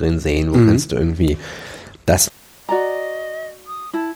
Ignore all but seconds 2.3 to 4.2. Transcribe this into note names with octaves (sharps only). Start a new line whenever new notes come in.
F#4 D5 D#5 A#5
D#6
E4 A5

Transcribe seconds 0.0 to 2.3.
drin sehen? Wo kannst du irgendwie das